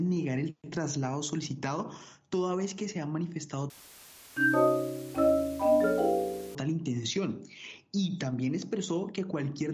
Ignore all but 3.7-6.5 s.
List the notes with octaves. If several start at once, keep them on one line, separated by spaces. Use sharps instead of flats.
C3 C#4 D#4 G6
F#4 C5 C#5 D#5 A5 D#6
D#2 C#4 E4 C#5 D#5 E6
B3 D4 D#5 G5 B5
F#3 G#4 A4 C#5 F6
E4 G4 G#4 B4 F5 G5